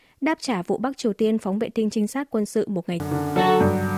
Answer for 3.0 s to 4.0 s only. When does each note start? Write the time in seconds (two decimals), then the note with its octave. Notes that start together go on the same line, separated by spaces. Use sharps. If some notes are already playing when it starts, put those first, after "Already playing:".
Already playing: F#2 D3
3.11 D3
3.36 F#3 F#4 A4
3.60 G2